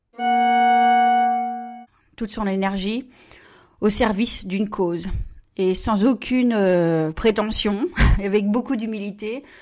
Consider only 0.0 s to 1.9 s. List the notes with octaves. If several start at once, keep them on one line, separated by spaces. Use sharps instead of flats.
A#3 F#5